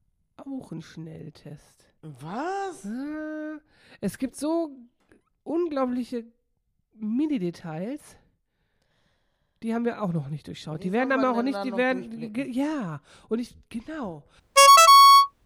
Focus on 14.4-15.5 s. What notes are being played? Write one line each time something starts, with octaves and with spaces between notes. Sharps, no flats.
C#5
C#6
E5
C#6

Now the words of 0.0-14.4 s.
auch einen Schnelltest. Was? Ah, Es gibt so unglaubliche Mini-Details. Die haben wir auch noch nicht durchschaut. Wie Die werden aber auch nicht, die werden, ja. Und ich, genau.